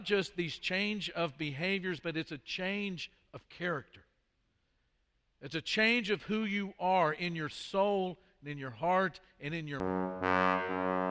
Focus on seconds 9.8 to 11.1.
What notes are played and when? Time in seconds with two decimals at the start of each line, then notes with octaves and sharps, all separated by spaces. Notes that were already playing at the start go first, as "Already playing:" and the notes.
Already playing: F#2
10.22 F#2
10.70 F#2